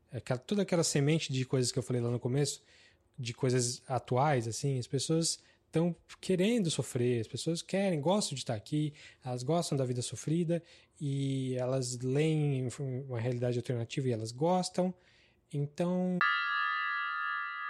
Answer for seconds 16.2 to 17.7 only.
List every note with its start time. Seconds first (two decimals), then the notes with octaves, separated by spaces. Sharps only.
16.21 D6 D#6 F6 G#6 A6 B6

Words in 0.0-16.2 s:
Aquela, toda aquela semente de coisas que eu falei lá no começo, de coisas atuais, assim, as pessoas estão querendo sofrer, as pessoas querem, gostam de estar aqui, elas gostam da vida sofrida e elas leem uma realidade alternativa e elas gostam. Então,